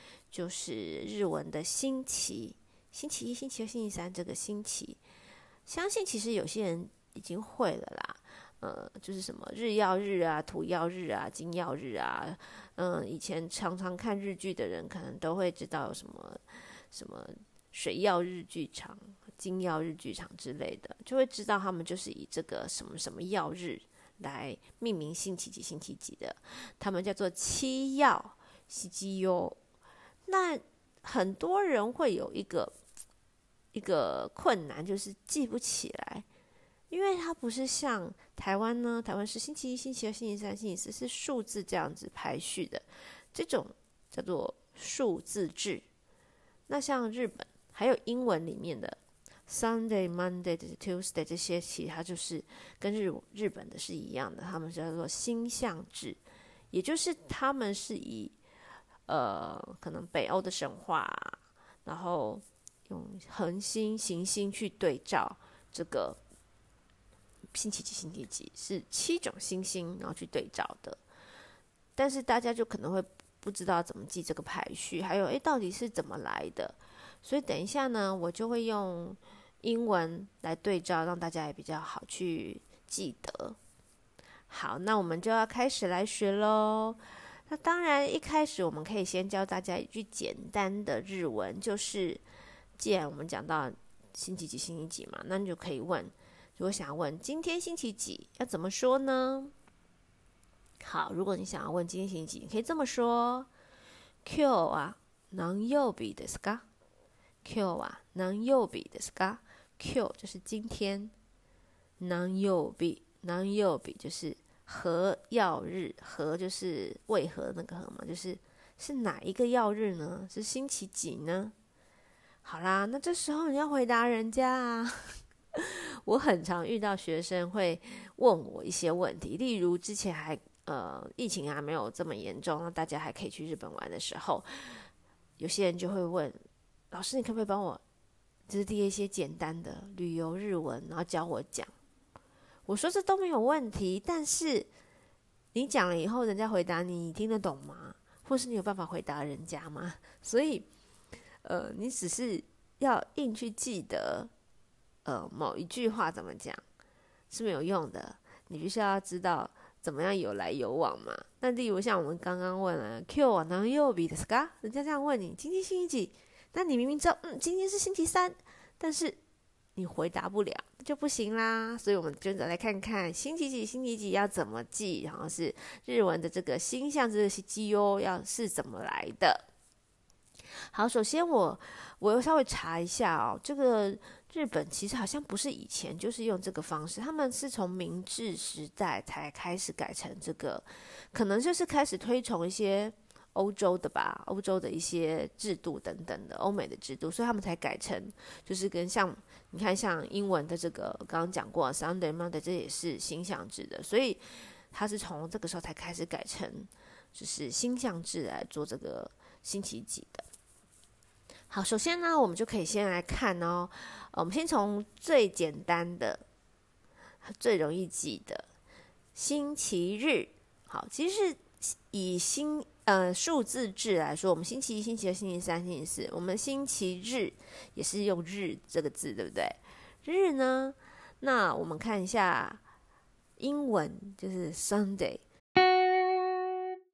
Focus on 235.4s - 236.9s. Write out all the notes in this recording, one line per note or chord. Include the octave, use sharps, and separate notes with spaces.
F#4